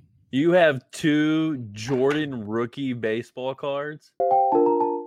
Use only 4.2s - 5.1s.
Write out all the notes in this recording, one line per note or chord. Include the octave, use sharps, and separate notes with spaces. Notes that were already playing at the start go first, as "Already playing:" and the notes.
Already playing: G4 C5 F5
G5
D4 F4 A#4 A5
A#5
A5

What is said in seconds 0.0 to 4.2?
You have two Jordan rookie baseball cards?